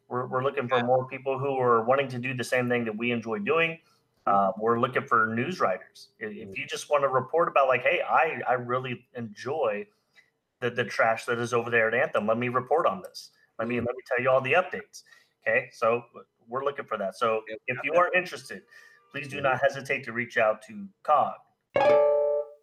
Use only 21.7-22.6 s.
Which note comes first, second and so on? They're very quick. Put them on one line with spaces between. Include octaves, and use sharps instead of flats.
C#5 G#5 D5 A4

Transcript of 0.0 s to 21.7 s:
We're, we're looking for more people who are wanting to do the same thing that we enjoy doing. Uh, we're looking for news writers. If you just want to report about like, hey, I I really enjoy the the trash that is over there at Anthem. Let me report on this. Let me let me tell you all the updates. Okay, so we're looking for that. So if you are interested, please do not hesitate to reach out to Cog,